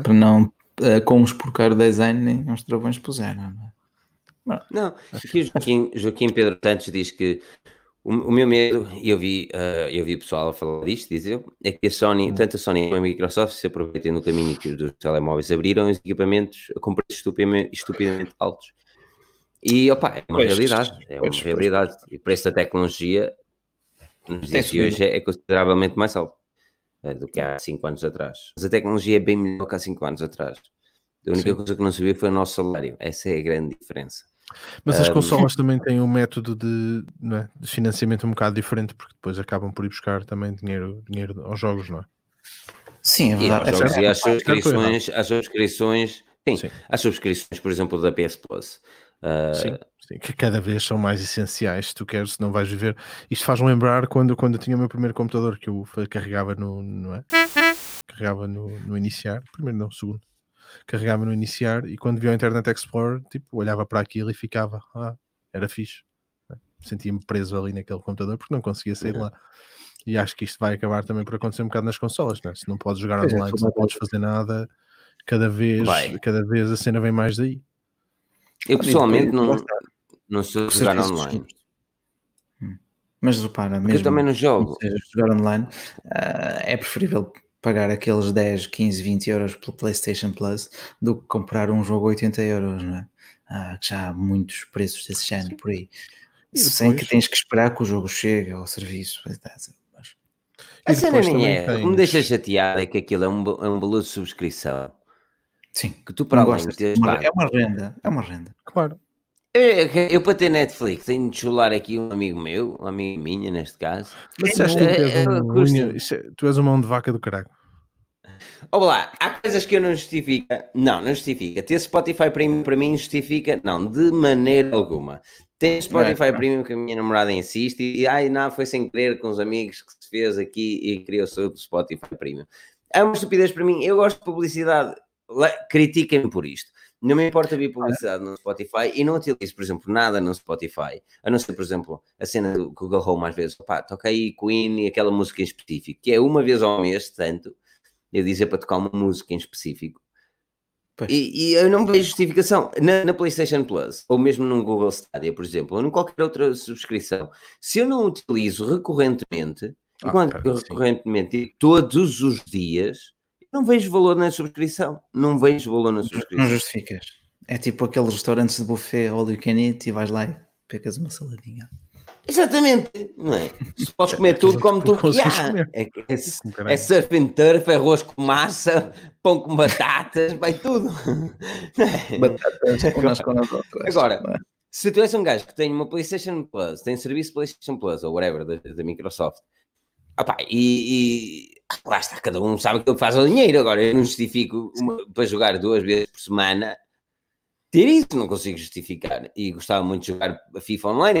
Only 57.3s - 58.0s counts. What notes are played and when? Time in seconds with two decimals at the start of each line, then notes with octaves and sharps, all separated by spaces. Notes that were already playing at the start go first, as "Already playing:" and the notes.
57.34 E4
57.57 D4
57.61 E4